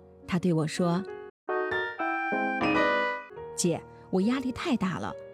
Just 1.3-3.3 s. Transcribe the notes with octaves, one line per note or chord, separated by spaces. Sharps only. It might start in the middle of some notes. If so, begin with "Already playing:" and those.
D#4 F#4 A4 D#5
A#4 A6
E4 F#5 G5 E6
G#3 C4 E4
C#2 D#4 D5 D#7
B4 D5 D#5 D6